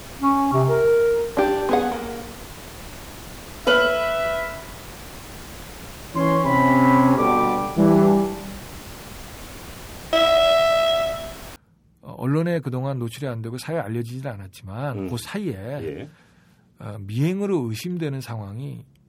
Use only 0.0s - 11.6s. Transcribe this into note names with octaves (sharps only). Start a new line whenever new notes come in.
C#4
C3
A#4
D4 G4
B3 G#4 F#5
A#3
B4 E5 F6 F#7
E3 C#4 C#5 C6
C3 C#4 B5
B2 D3 G3 D6
E3 G3 D4
E5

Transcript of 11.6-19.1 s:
어, 언론에 그동안 노출이 안 되고 사회에 알려지지는 않았지만 음. 그 사이에 예. 어, 미행으로 의심되는 상황이